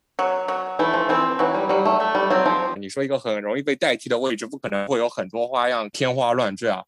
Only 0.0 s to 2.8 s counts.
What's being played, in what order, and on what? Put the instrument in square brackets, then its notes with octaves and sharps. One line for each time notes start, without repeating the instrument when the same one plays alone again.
[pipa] F#3
F#3
[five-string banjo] E3 [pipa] A3
[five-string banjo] F3
[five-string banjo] E3 [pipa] C4
[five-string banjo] E3 [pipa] F#3
[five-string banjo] G3
[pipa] F#3 [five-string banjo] G3
[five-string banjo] A3
[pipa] A3
[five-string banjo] G3
[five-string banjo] F#3 [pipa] C4
[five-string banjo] F3